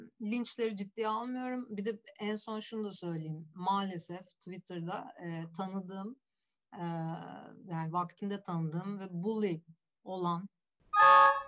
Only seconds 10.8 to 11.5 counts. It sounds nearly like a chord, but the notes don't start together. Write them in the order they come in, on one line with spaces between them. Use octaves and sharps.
D#6 G#5 A5 C#5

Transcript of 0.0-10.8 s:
linçleri ciddiye almıyorum. Bir de en son şunu da söyleyeyim. Maalesef Twitter'da e, tanıdığım e, yani vaktinde tanıdığım ve bully olan